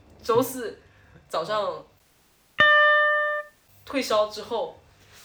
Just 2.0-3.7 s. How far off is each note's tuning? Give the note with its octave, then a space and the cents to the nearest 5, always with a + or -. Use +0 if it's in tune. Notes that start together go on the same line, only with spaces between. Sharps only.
D5 +30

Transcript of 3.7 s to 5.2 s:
退烧之后